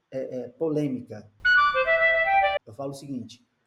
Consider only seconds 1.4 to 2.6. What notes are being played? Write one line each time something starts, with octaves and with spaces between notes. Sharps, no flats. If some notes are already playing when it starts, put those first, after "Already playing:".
F#6
D6
C5
E5
E5
E5
G5
D5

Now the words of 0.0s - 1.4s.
é, é, polêmica.